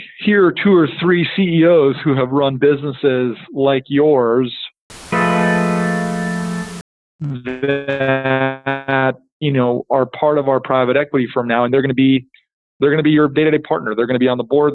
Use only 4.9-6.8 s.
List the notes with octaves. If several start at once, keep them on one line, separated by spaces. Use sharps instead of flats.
F3 G#3 A3 B4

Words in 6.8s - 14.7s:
that, you know, are part of our private equity firm now, and they're going to be they're going to be your day-to-day partner. They're going to be on the board.